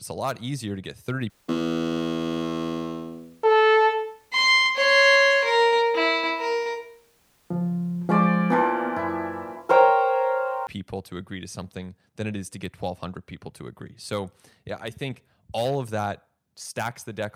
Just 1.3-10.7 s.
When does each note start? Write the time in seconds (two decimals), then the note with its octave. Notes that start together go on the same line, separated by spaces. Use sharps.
1.48 E2
3.44 A4
4.33 C6
4.76 C#5 C6
5.45 A#4
5.95 E4
6.40 A#4
7.50 C#2 F3
8.09 F3 G#3 C#4 C5 D5
8.50 A#2 E3 F3 B3
8.96 F#2 E4
9.69 A#4 C5 C#5 G5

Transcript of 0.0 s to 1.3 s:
It's a lot easier to get 30